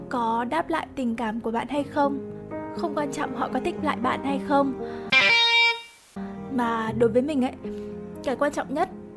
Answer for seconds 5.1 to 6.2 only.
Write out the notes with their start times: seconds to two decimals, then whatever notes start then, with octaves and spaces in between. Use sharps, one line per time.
5.13 C4
5.21 G3
5.29 A#4